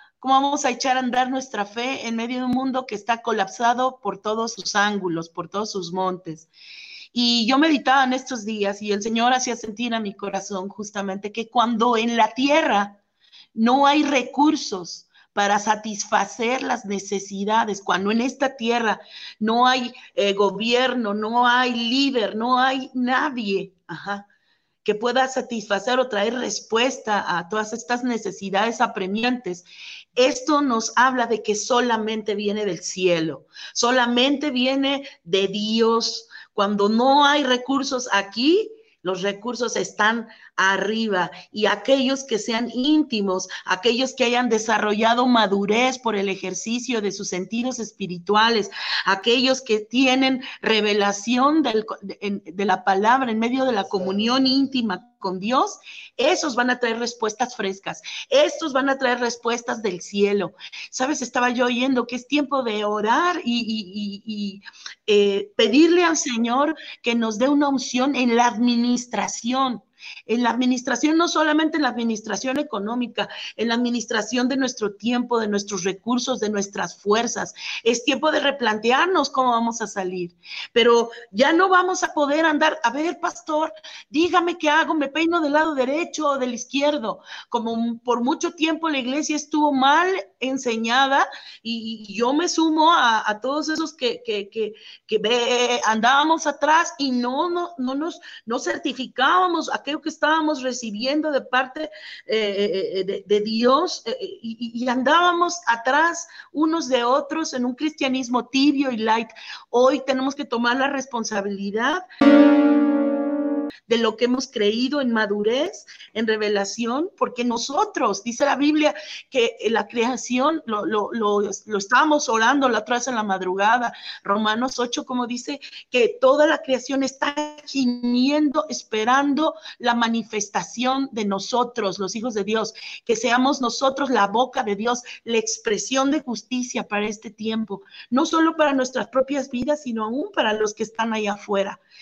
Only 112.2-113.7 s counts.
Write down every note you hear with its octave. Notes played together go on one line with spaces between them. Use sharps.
A#3 C#4 D4